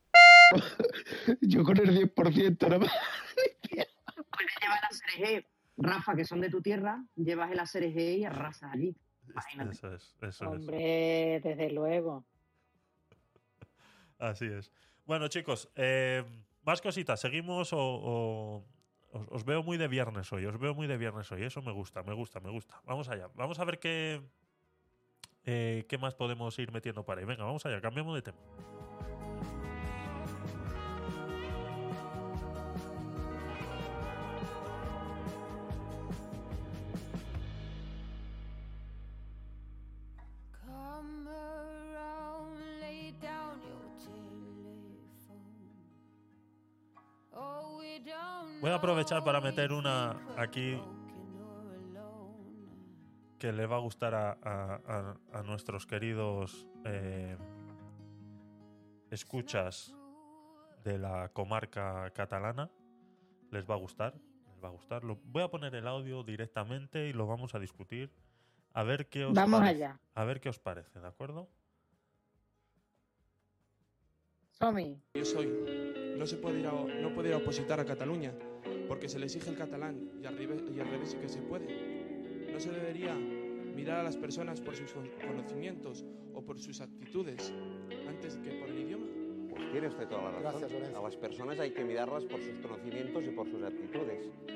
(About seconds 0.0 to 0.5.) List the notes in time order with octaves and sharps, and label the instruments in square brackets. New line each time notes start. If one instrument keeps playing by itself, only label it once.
[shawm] F5